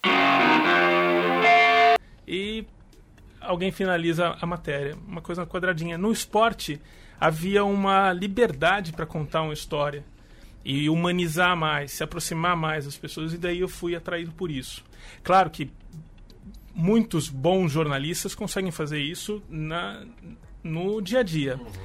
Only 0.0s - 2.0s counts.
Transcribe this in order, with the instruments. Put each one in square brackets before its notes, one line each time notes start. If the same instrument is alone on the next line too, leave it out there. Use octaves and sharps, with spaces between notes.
[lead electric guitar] C#3 F#3
E2 D#3
F2
A4 F5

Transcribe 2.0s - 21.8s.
E alguém finaliza a matéria, uma coisa quadradinha. No esporte havia uma liberdade para contar uma história e humanizar mais, se aproximar mais das pessoas, e daí eu fui atraído por isso. Claro que muitos bons jornalistas conseguem fazer isso na, no dia a dia, uhum.